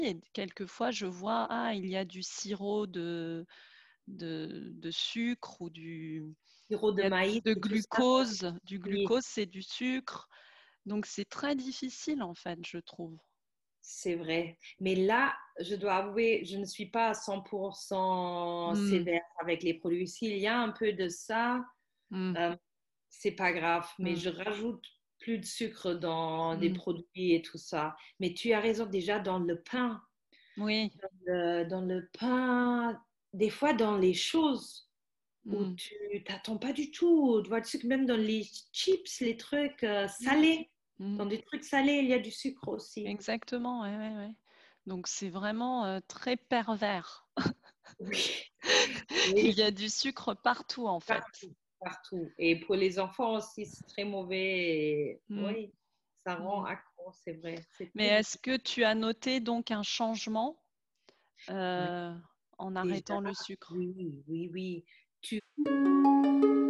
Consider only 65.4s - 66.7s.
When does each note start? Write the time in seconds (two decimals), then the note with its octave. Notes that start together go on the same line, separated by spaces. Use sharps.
65.58 D4
65.66 C#4 C#5
65.85 F#4
66.04 G#5
66.24 D5
66.42 G#4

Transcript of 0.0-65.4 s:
et quelquefois, je vois, ah, il y a du sirop de, de, sucre ou du sirop de maïs. De glucose. Du glucose, c'est du sucre. Donc, c'est très difficile, en fait, je trouve. C'est vrai. Mais là, je dois avouer, je ne suis pas à 100% hmm. sévère avec les produits. S'il y a un peu de ça, hmm. euh, c'est pas grave. Mais hmm. je rajoute plus de sucre dans des mm. produits et tout ça. Mais tu as raison déjà dans le pain. Oui. Dans le, pain, des fois dans les choses où mm. tu t'attends pas du tout. Tu vois du sucre, même dans les chips, les trucs euh, salés. Mm. Dans des trucs salés, il y a du sucre aussi. Exactement, oui, oui, Donc c'est vraiment euh, très pervers. Oui. il y a du sucre partout en fait partout. Et pour les enfants aussi, c'est très mauvais. Mm. Oui, ça rend mm. accro, c'est vrai. Mais est-ce que tu as noté donc un changement euh, en arrêtant le sucre? Oui, oui, oui. Tu,